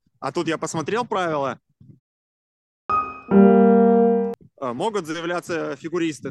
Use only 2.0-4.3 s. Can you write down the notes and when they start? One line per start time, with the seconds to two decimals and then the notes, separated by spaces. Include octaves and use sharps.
2.90 D#6
3.31 G3 A#3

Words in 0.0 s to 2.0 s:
А тут я посмотрел правила, э,